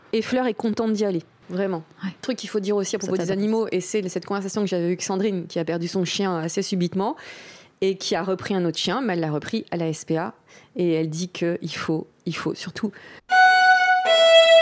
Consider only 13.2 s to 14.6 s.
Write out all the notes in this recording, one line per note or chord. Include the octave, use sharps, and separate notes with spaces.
F#5
E5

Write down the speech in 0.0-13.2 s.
Et Fleur est contente d'y aller. Vraiment. Ouais. Truc qu'il faut dire aussi à propos des animaux, et c'est cette conversation que j'avais eue avec Sandrine, qui a perdu son chien assez subitement, et qui a repris un autre chien, mais elle l'a repris à la SPA, et elle dit qu'il faut, il faut surtout